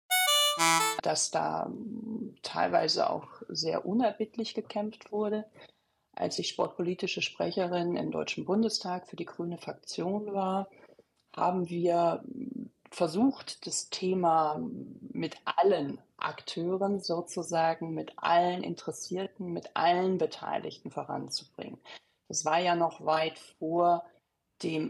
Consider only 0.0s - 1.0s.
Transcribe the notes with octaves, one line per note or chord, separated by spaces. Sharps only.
F#5
D5
E3
A4